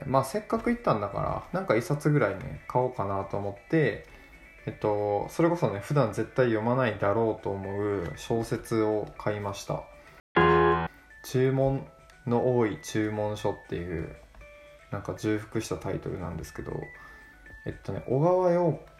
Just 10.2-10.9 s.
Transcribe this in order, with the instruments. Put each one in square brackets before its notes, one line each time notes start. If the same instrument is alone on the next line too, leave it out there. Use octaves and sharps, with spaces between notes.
[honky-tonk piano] E2 [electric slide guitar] F4 G#4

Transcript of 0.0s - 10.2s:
まあせっかく行ったんだからなんか一冊ぐらいね買おうかなと思ってえっと、それこそね普段絶対読まないだろうと思う小説を買いました。